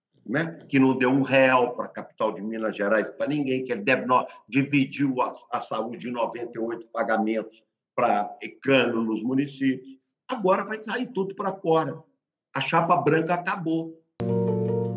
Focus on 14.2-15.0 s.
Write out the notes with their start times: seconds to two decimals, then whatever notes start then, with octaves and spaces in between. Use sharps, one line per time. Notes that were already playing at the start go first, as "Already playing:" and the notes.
Already playing: A#2 F#3
14.29 A#4
14.47 A4
14.68 A#4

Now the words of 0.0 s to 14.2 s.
né? que não deu um real para a capital de Minas Gerais para ninguém, que ele deve, dividiu a, a saúde em 98 pagamentos para cano nos municípios. Agora vai sair tudo para fora. A chapa branca acabou.